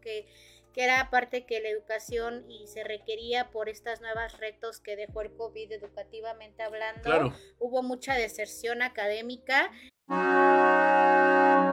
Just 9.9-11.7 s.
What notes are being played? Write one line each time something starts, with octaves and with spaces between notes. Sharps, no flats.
F#3 C#4 D#4 F#4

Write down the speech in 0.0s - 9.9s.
Que, que era aparte que la educación y se requería por estas nuevas retos que dejó el COVID educativamente hablando Claro. hubo mucha deserción académica